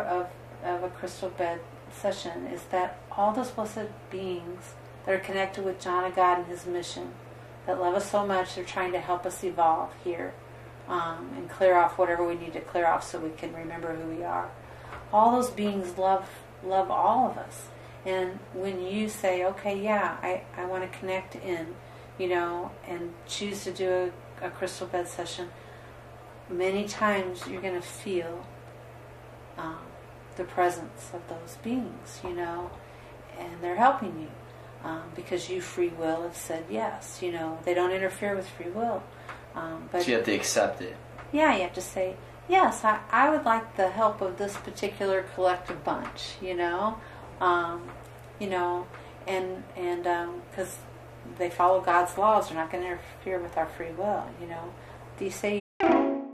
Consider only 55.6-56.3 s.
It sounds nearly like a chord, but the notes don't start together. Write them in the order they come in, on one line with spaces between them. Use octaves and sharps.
G4 E4 F4 B3 C#4